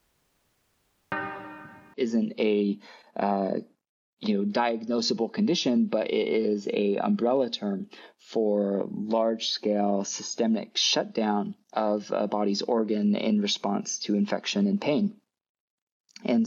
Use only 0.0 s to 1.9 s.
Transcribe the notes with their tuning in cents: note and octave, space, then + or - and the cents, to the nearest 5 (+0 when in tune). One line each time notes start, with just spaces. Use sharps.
G3 +0 D#4 -35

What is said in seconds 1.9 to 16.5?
isn't a uh, you know diagnosable condition, but it is a umbrella term for large scale systemic shutdown of a body's organ in response to infection and pain. And